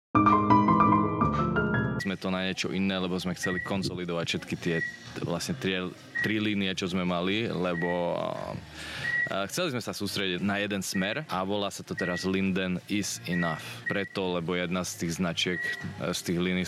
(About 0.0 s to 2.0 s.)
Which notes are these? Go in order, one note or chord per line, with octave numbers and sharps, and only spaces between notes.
G#2 D6
D6
G#3 C6
G#2 B5
E3 C6
D6
G#2
C6
G#3
D2 D6
D6
F3 E6
G#3 F6
C3 G#6